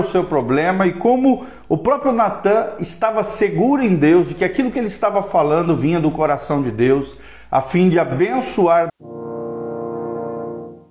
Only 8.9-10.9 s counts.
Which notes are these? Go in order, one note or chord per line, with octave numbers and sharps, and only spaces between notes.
F2 A#2 D3 D#3 F4